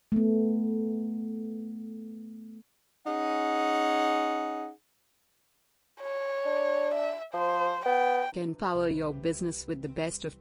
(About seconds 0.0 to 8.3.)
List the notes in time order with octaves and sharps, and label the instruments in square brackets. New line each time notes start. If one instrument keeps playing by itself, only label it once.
[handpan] A3 B3
[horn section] C#4 D#4 G#4 F#5
[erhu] C#5
[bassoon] D4
[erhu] E5
[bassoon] F3 [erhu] C5
[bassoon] B3 [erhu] G5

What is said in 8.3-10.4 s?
can power your business with the best of